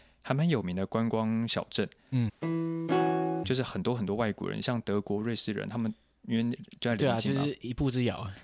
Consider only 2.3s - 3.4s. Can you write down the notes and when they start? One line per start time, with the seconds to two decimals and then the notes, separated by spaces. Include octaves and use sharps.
2.43 E3
2.89 E3 C#4 F#4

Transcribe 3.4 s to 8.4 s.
就是很多很多外国人，像德国、瑞士人，他们因为就在对啊，就是一步之遥。